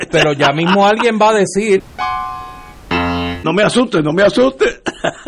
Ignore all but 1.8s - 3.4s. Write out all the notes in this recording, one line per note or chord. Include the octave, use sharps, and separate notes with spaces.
F#5 G#5 C6 D6
F2 F4 E7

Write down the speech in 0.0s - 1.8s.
Pero ya mismo alguien va a decir.